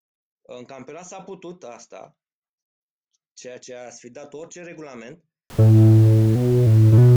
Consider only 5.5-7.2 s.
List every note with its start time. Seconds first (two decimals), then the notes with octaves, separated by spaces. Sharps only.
5.58 A2
6.35 B2
6.66 A2
6.92 A2
6.98 B2